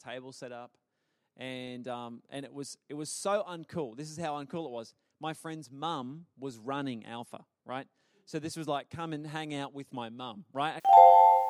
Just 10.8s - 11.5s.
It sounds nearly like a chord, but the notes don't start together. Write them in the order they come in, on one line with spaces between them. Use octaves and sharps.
G5 F5 A5 C5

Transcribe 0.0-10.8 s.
tables set up. And, um, and it, was, it was so uncool. This is how uncool it was. My friend's mum was running Alpha, right? So this was like, come and hang out with my mum, right?